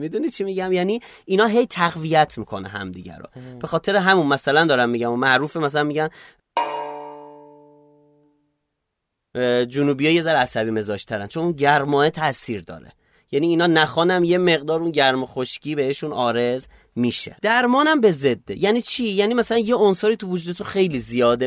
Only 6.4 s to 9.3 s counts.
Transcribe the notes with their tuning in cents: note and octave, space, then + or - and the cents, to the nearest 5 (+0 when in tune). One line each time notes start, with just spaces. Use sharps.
D3 +0 A#5 +20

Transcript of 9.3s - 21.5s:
جنوبی ها یه ذره عصبی مزاج ترن چون اون گرماه تاثیر داره. یعنی اینا نخوانم یه مقدار اون گرم و خشکی بهشون آرز میشه. درمانم به ضده. یعنی چی؟ یعنی مثلا یه عنصری تو وجود تو خیلی زیاده.